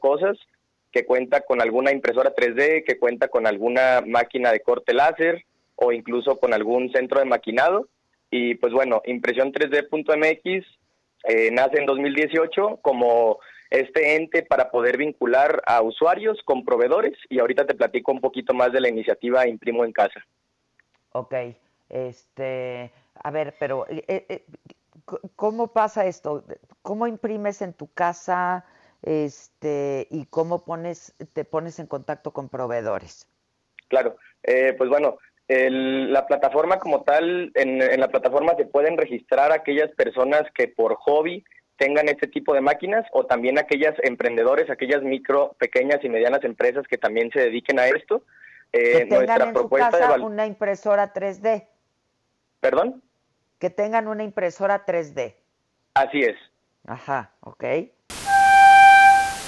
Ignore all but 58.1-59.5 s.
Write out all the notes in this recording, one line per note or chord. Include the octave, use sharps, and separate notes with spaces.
G5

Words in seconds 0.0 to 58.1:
cosas, que cuenta con alguna impresora 3D, que cuenta con alguna máquina de corte láser o incluso con algún centro de maquinado. Y pues bueno, impresión 3D.mx eh, nace en 2018 como este ente para poder vincular a usuarios con proveedores y ahorita te platico un poquito más de la iniciativa Imprimo en Casa. Ok, este, a ver, pero eh, eh, ¿cómo pasa esto? ¿Cómo imprimes en tu casa este, y cómo pones, te pones en contacto con proveedores? Claro, eh, pues bueno, el- la plataforma como tal, en, en la plataforma se pueden registrar aquellas personas que por hobby tengan este tipo de máquinas o también aquellas emprendedores, aquellas micro, pequeñas y medianas empresas que también se dediquen a esto. Eh, que tengan nuestra en su propuesta casa val- una impresora 3D, ¿Perdón? que tengan una impresora 3D. Así es. Ajá, ok.